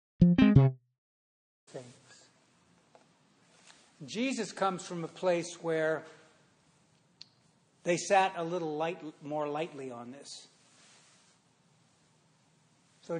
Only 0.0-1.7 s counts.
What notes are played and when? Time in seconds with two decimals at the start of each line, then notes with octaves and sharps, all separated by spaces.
0.21 F3
0.38 G#3 C4
0.55 C3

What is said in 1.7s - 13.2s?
things. Jesus comes from a place where they sat a little light, more lightly on this. So